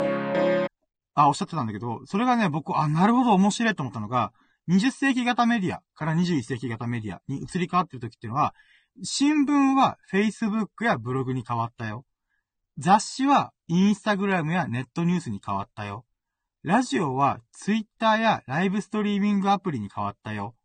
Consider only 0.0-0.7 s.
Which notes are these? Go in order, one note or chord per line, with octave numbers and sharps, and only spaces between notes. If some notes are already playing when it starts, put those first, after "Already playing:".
Already playing: C#3 F3 G#3 D#4 C#5
C#3 F3 G#3 D#4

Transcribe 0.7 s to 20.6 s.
あ、おっしゃってたんだけど、それがね、僕、あ、なるほど面白いと思ったのが、20世紀型メディアから21世紀型メディアに移り変わってる時っていうのは、新聞は Facebook やブログに変わったよ。雑誌は Instagram やネットニュースに変わったよ。ラジオは Twitter やライブストリーミングアプリに変わったよ。